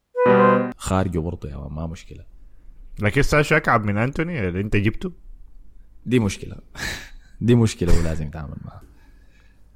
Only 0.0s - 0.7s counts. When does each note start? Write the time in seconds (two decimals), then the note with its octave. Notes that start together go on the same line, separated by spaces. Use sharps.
0.16 B4
0.26 B2 G3 B3
0.37 C5